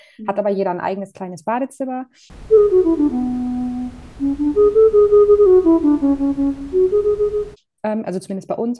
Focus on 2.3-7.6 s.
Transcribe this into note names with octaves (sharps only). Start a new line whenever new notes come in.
A4
G#4
F#4
E4
D4
B3
C#4
D4
G#4
A4
G#4
G#4
G#4
G#4
F#4
E4
D4
C#4
C#4
C#4
F#4
G#4
G#4
G#4
G#4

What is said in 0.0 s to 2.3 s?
Mhm. Hat aber jeder ein eigenes kleines Badezimmer.